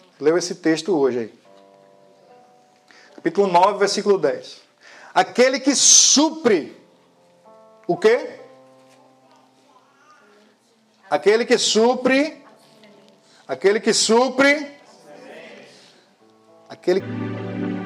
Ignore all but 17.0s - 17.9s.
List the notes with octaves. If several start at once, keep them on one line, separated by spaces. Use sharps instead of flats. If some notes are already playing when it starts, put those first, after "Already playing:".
Already playing: A2 F#3 B3 D4 G4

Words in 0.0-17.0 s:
leu esse texto hoje aí. Capítulo 9, versículo 10. Aquele que supre o quê? Aquele que supre aquele que supre aquele